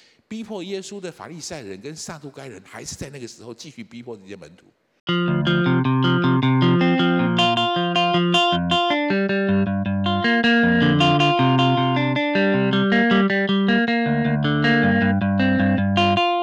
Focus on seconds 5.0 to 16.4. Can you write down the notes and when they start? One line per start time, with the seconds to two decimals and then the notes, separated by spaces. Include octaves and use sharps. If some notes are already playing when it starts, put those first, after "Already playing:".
5.09 F3
5.28 D2
5.47 F3
5.66 C3
5.85 C3
6.04 F3
6.24 C3
6.43 C3
6.62 F3
6.81 C4
6.99 F3
7.19 A#2
7.39 F4
7.57 F4
7.76 F3
7.96 F4
8.14 F3
8.34 F4
8.52 F2
8.71 F4
8.90 D4
9.10 G3
9.29 G3
9.49 G2
9.67 G2
9.86 G2
10.06 F4
10.24 A#3
10.44 A#3
10.63 F2
10.82 D3
11.00 F4
11.20 F4
11.39 C3
11.59 F4
11.78 C3
11.96 D4
12.16 D4
12.35 G3
12.54 C3
12.73 G3
12.92 A#3
13.11 G3
13.30 G3
13.49 G3
13.68 A#3
13.88 A#3
14.06 D2
14.25 D2
14.44 D3
14.64 A#3
14.83 G2
15.02 G2
15.22 G2
15.40 C4
15.59 G2
15.78 G2
15.97 F4
16.17 F4